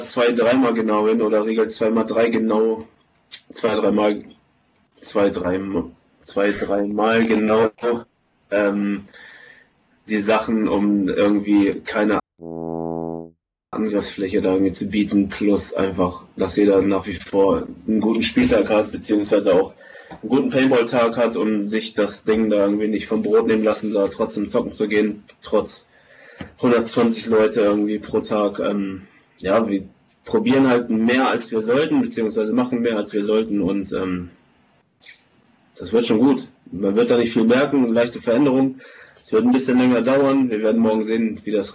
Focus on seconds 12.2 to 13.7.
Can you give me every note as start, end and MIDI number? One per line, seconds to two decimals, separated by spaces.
12.41 13.25 40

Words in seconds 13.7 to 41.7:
Angriffsfläche da irgendwie zu bieten, plus einfach, dass jeder nach wie vor einen guten Spieltag hat, beziehungsweise auch einen guten Paintball-Tag hat und sich das Ding da irgendwie nicht vom Brot nehmen lassen, da trotzdem zocken zu gehen, trotz 120 Leute irgendwie pro Tag. Ähm, ja, wir probieren halt mehr als wir sollten, beziehungsweise machen mehr als wir sollten und ähm, das wird schon gut. Man wird da nicht viel merken, leichte Veränderung. Es wird ein bisschen länger dauern. Wir werden morgen sehen, wie das